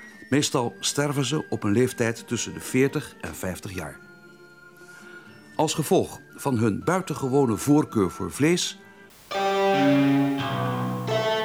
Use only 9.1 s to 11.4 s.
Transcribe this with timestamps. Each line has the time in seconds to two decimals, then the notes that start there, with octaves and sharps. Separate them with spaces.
9.32 G4 D5
9.74 C#3
10.40 B1
11.09 A4 E5